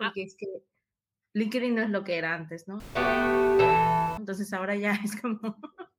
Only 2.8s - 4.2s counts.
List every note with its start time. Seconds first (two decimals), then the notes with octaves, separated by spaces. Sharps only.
2.95 A3 B3 F#4 G4
3.59 E3 A4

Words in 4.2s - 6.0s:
Entonces ahora ya es como...